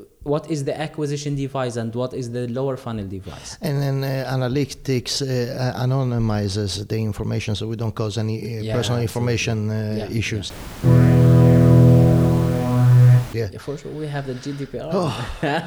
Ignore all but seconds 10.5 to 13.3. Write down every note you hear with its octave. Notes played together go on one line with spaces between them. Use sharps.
E2 B2